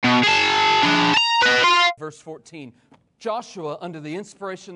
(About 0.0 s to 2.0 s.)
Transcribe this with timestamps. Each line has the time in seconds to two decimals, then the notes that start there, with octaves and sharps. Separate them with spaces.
0.05 B2
0.23 G#4 A5
0.83 D4 G#4
1.14 A5 A#5
1.42 B4 D#5
1.64 F5 C6